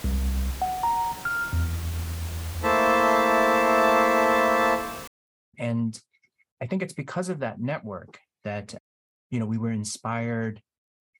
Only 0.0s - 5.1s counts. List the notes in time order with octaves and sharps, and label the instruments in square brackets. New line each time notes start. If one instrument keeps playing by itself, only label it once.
[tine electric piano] C2
F#5
A#5
F6
E2
[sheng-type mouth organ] A3 A#3 E4 C5 E5 A5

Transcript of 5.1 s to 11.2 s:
And I think it's because of that network that, you know, we were inspired.